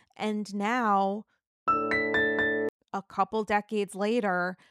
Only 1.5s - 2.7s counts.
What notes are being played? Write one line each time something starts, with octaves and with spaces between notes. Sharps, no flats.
A2 A3 D4 A4 E6
B6
A6
A6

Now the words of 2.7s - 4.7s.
a couple decades later,